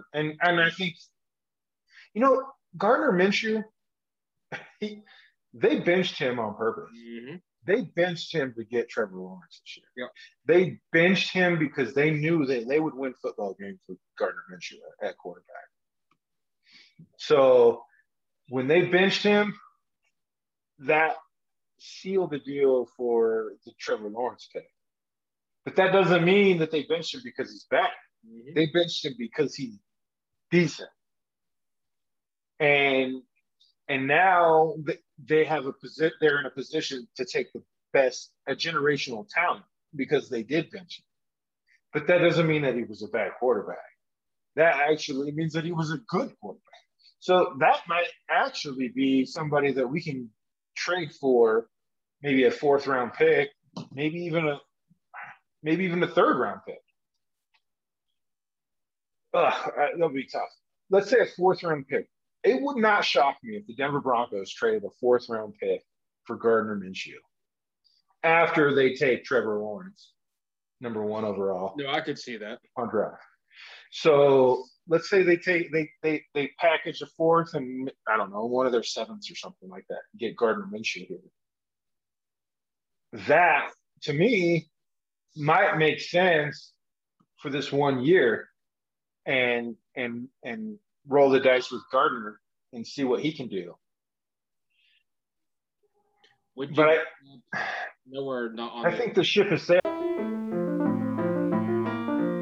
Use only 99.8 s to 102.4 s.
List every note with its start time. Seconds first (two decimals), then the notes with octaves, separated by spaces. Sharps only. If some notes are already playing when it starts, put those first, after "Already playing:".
99.85 E4 G4
100.01 F4
100.17 A3 A4
100.34 A4
100.52 F3 F4
100.68 D4
100.80 D4
100.84 A2 C4
101.01 C4
101.18 F3 E4
101.35 D4
101.52 A2 E4
101.68 F4
101.85 A#3 E4
102.08 D4
102.19 F3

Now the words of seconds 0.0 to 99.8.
And and I think you know, Gardner Minshew, he, they benched him on purpose. Mm-hmm. They benched him to get Trevor Lawrence this year. Yep. They benched him because they knew that they would win football games with Gardner Minshew at, quarterback. So when they benched him, that sealed the deal for the Trevor Lawrence pick. But that doesn't mean that they benched him because he's bad. Mm-hmm. They benched him because he's decent. And and now they have a position. They're in a position to take the best, a generational talent because they did bench him. But that doesn't mean that he was a bad quarterback. That actually means that he was a good quarterback. So that might actually be somebody that we can trade for, maybe a fourth round pick, maybe even a maybe even a third round pick. Ugh, that'll be tough. Let's say a fourth round pick. It would not shock me if the Denver Broncos traded a fourth round pick for Gardner Minshew after they take Trevor Lawrence, number one overall No, I could see that. on draft. So let's say they take they they they package a fourth and I don't know one of their sevenths or something like that. Get Gardner Minshew here. That to me might make sense for this one year, and and and roll the dice with Gardner and see what he can do. Would you? But I, no, we're not on. I think the ship is set.